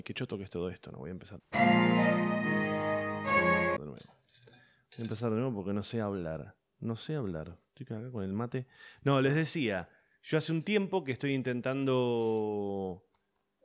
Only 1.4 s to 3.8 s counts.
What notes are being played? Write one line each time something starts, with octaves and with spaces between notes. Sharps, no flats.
A#2 F3 G#3 F5
D#5
G#2 D#3 G#3
F2 F3 G#3 C#5